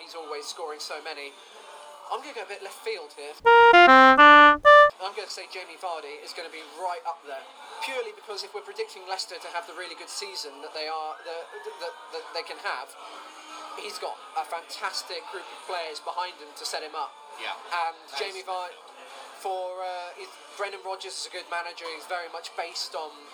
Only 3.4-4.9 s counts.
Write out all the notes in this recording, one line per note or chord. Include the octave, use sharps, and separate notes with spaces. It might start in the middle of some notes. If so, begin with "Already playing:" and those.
A#4
F4
C4
D4
D5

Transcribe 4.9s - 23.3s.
I'm going to say Jamie Vardy is going to be right up there, purely because if we're predicting Leicester to have the really good season that they are that, that, that they can have, he's got a fantastic group of players behind him to set him up. Yeah. And Jamie Vardy, for uh, Brendan Rodgers is a good manager. He's very much based on